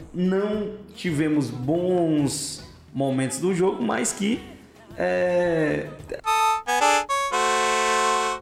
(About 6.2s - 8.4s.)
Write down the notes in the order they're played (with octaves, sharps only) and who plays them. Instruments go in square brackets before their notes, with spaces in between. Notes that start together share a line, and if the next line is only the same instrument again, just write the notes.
[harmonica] A4 D#6
B3 G#5
D4 G#4 A4
C#5
A3 F#4 C5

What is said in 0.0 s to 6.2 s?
Não tivemos bons momentos do jogo, mas que é,